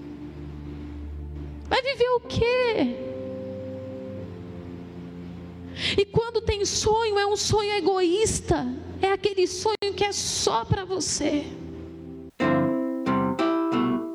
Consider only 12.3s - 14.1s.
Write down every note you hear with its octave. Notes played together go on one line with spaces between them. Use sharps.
G2 D3 F3 C4 E4
E2 C3 G3
E4 G4
C2 B2 A3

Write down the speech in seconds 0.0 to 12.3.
Vai viver o quê? E quando tem sonho, é um sonho egoísta. É aquele sonho que é só para você.